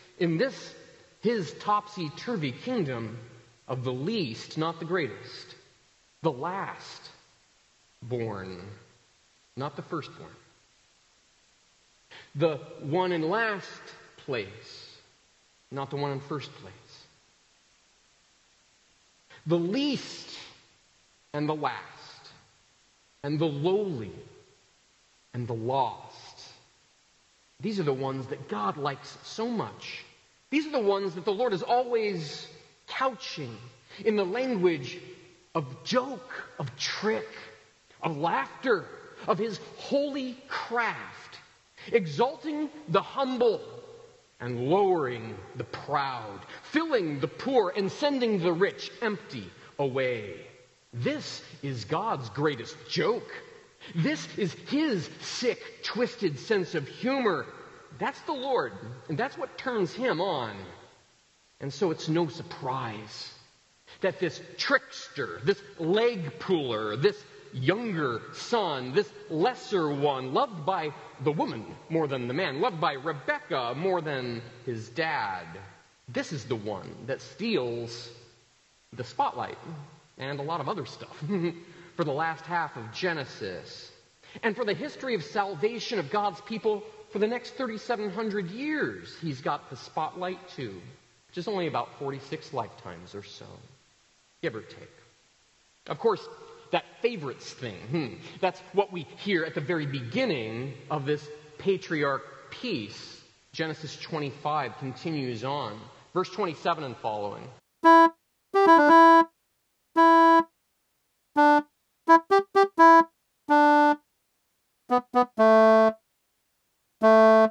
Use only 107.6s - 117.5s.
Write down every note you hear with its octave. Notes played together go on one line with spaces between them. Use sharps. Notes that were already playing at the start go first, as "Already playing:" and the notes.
E4
G4
E4
D4
E4
E4
D4
E4
G4
G4
E4
D4
B3
B3
A3
A3